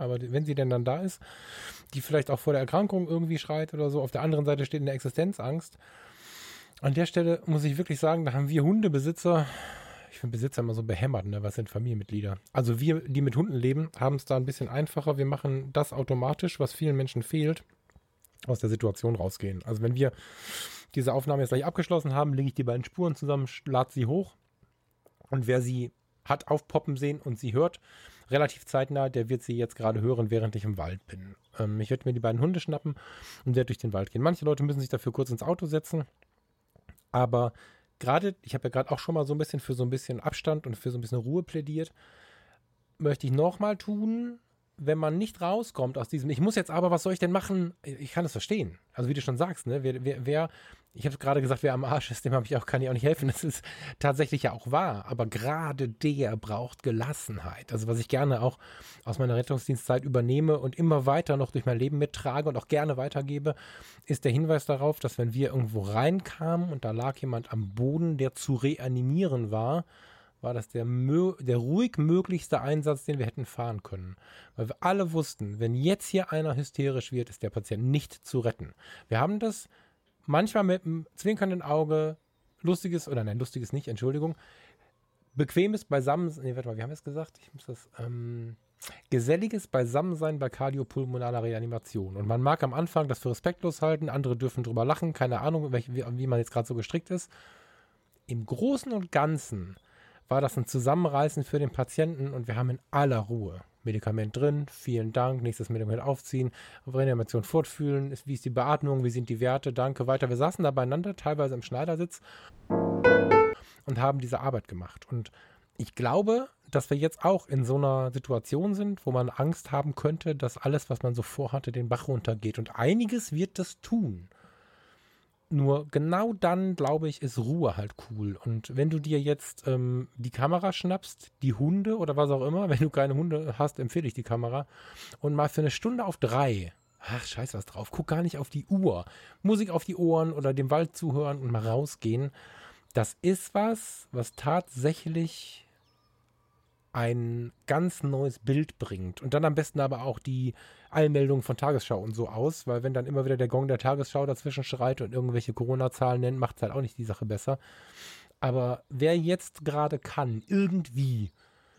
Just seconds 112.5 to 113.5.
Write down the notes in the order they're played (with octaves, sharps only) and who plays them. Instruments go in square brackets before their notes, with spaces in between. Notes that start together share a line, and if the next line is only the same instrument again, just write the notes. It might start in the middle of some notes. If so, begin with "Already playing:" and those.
[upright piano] G#2 F3 A#3 C#4 E4
[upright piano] G#2 F3 A#3 C#4 E4 [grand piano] B4
[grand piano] A4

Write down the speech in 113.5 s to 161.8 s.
und haben diese Arbeit gemacht. Und ich glaube, dass wir jetzt auch in so einer Situation sind, wo man Angst haben könnte, dass alles, was man so vorhatte, den Bach runtergeht. Und einiges wird das tun. Nur genau dann, glaube ich, ist Ruhe halt cool. Und wenn du dir jetzt ähm, die Kamera schnappst, die Hunde oder was auch immer, wenn du keine Hunde hast, empfehle ich die Kamera. Und mal für eine Stunde auf drei, ach scheiß was drauf, guck gar nicht auf die Uhr. Musik auf die Ohren oder dem Wald zuhören und mal rausgehen. Das ist was, was tatsächlich ein ganz neues Bild bringt. Und dann am besten aber auch die Allmeldungen von Tagesschau und so aus, weil wenn dann immer wieder der Gong der Tagesschau dazwischen schreit und irgendwelche Corona-Zahlen nennt, macht es halt auch nicht die Sache besser. Aber wer jetzt gerade kann, irgendwie